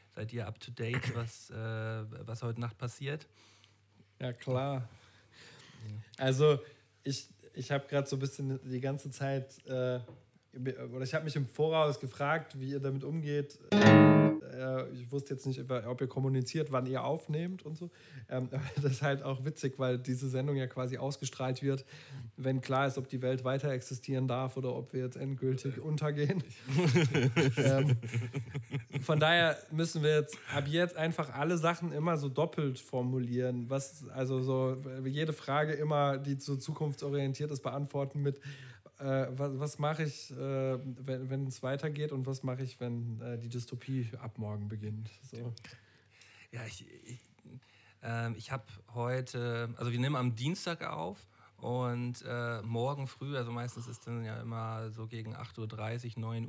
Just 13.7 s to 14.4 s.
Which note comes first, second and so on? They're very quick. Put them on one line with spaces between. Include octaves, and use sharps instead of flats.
G#3 D3 A2 D#3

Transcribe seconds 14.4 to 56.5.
Äh, ich wusste jetzt nicht, ob ihr kommuniziert, wann ihr aufnehmt und so. Ähm, das ist halt auch witzig, weil diese Sendung ja quasi ausgestrahlt wird, wenn klar ist, ob die Welt weiter existieren darf oder ob wir jetzt endgültig untergehen. Ähm, von daher müssen wir jetzt ab jetzt einfach alle Sachen immer so doppelt formulieren. Was, also so jede Frage immer, die so zukunftsorientiert ist, beantworten mit äh, was, was mache ich, äh, wenn es weitergeht und was mache ich, wenn äh, die Dystopie ab morgen beginnt. So. Ja, ich, ich, ähm, ich habe heute, also wir nehmen am Dienstag auf und äh, morgen früh, also meistens ist dann ja immer so gegen 8.30 Uhr, 9